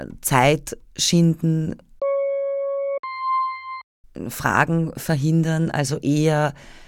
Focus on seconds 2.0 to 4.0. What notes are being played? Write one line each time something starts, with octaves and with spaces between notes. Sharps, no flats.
C#5
C6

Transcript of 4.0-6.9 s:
Fragen verhindern, also eher,